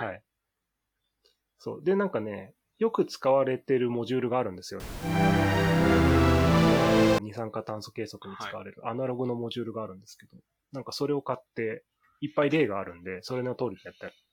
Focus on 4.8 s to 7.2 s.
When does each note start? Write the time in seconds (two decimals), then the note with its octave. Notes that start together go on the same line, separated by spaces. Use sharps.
5.00 G2 E3 G5
5.35 A#5
5.70 E2 C3 E3 F5
6.04 E5
6.39 A2 E3 D5
6.73 C5